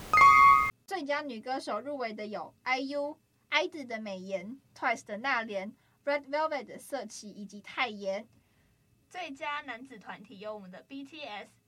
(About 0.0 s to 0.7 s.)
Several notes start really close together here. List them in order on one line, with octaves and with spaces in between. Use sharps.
D#6 C7 C#6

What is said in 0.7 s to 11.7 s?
最佳女歌手入围的有 IU、iD 的美颜、Twice 的娜莲、Red Velvet 的色琪以及泰妍。最佳男子团体有我们的 BTS、